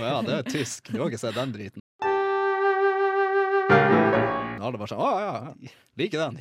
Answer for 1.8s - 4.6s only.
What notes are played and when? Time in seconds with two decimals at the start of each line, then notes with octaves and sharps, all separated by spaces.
2.02 G4 A5
3.69 C#2 A#4 F5
3.90 A2 E3 E4
4.13 A#1 C#5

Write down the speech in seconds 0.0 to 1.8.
Ja, det er tysk. Du har ikke sett den driten.